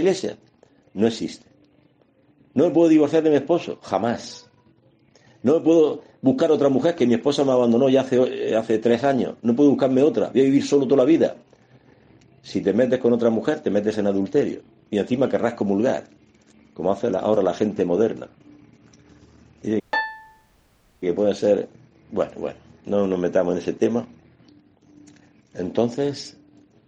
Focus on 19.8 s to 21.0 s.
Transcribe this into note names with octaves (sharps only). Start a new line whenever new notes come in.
A5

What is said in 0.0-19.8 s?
iglesia? No existe. No me puedo divorciar de mi esposo, jamás. No me puedo buscar otra mujer que mi esposa me abandonó ya hace, eh, hace tres años. No puedo buscarme otra. Voy a vivir solo toda la vida. Si te metes con otra mujer, te metes en adulterio y encima querrás comulgar, como hace ahora la gente moderna. Dice